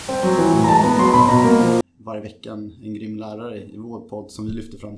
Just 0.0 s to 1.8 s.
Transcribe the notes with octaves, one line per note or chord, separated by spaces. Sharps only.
C4
F#3
E3
A2
A#5
G#3 A5
B3 A#5
F#3 C6
B2 B5
B2 A#5
A#3
F3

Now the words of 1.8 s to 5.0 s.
varje vecka en, en grym lärare i vår podd som vi lyfter fram.